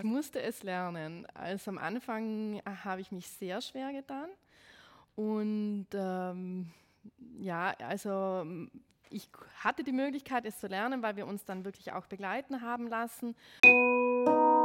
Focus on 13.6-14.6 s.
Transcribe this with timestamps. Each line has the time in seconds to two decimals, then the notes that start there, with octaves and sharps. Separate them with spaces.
13.63 B3 D#7
14.26 D#4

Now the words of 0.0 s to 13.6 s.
musste es lernen. Also am Anfang habe ich mich sehr schwer getan und ähm, ja, also ich hatte die Möglichkeit, es zu lernen, weil wir uns dann wirklich auch begleiten haben lassen